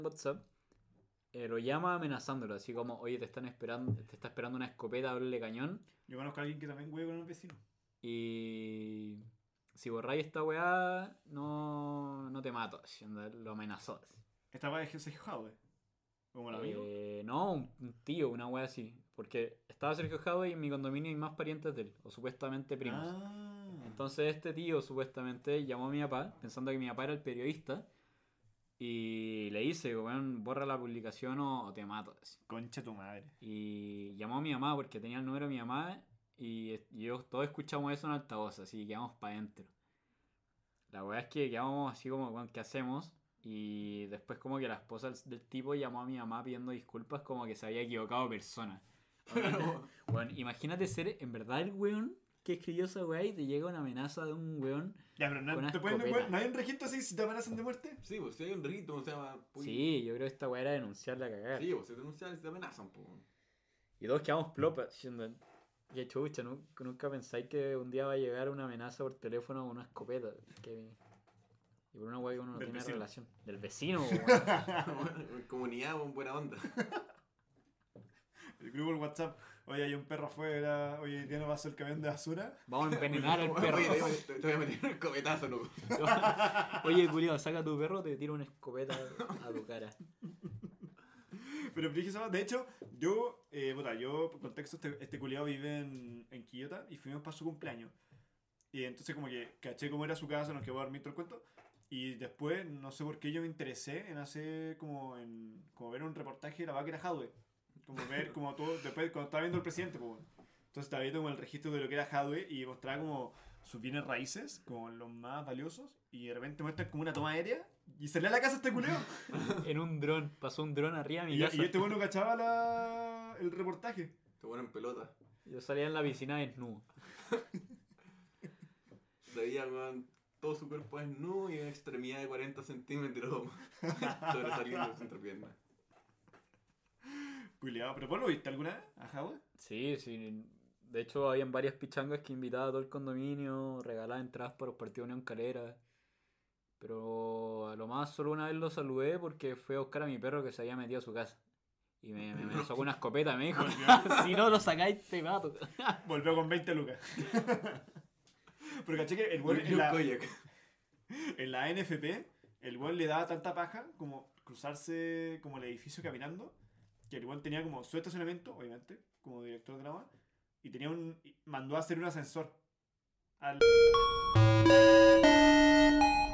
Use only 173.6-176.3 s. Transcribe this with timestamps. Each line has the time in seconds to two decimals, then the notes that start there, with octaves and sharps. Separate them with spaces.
173.61 A#4
173.94 C#6
174.35 A2
174.66 E4 C#5
175.23 D4 D#5
176.01 G#5